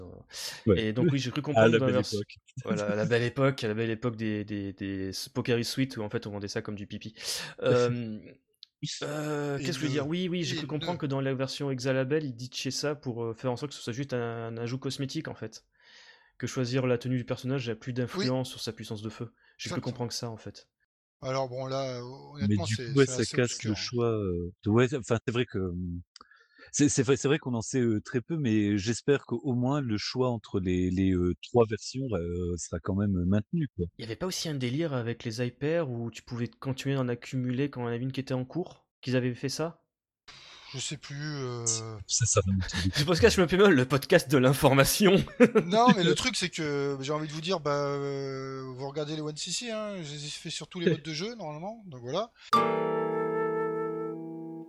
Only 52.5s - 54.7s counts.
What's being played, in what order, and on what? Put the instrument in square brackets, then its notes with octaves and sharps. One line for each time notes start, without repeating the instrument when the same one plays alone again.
[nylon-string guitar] E3 G3 A#3 [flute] A4 [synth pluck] D6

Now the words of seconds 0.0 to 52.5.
euh. Ouais. Et donc oui, j'ai cru À comprendre la dans belle vers- époque. Voilà, à la belle époque, à la belle époque des, des, des Pocari Sweet où en fait on vendait ça comme du pipi. Euh, euh, Et Qu'est-ce que je veux le- dire? Oui, oui, j'ai et cru comprendre le- que dans la version Exalabel, ils ditchaient ça pour euh, faire en sorte que ce soit juste un, un ajout cosmétique en fait. Que choisir la tenue du personnage n'a plus d'influence sur sa puissance de feu. J'ai cru Exactement. comprendre que ça en fait. Alors bon là, euh, Mais honnêtement, du c'est coup ouais, c'est ça casse obscur, le hein. choix. euh, de- Ouais, enfin c'est vrai que hum, c'est c'est vrai c'est vrai qu'on en sait euh, très peu, mais j'espère qu'au moins le choix entre les les euh, trois versions euh, sera quand même maintenu quoi. Il y avait pas aussi un délire avec les hyper où tu pouvais continuer d'en accumuler quand on avait une qui était en cours Qu'ils avaient fait ça? Je sais plus. euh, Ça ça C'est parce que je me fais mal, le podcast de l'information. non, mais le truc c'est que j'ai envie de vous dire, bah, euh, vous regardez les One CC, hein, je les ai fait sur tous les modes de jeu normalement, donc voilà.